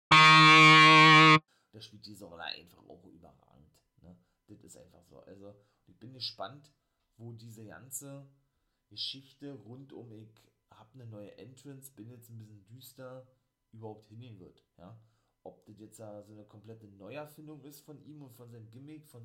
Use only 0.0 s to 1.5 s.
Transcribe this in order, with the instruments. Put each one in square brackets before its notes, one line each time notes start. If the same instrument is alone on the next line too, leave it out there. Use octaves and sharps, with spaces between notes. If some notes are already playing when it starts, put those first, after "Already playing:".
[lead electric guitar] D#3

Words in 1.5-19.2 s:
Der spielt diese Rolle einfach auch überragend, ne? Das ist einfach so. Also, ich bin gespannt, wo diese ganze Geschichte rund um ich habe eine neue Entrance, bin jetzt ein bisschen düster, überhaupt hingehen wird. Ja? Ob das jetzt so eine komplette Neuerfindung ist von ihm und von seinem Gimmick, von